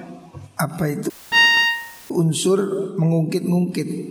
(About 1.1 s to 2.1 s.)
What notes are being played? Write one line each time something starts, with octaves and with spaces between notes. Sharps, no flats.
A#5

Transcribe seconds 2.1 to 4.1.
unsur mengungkit-ungkit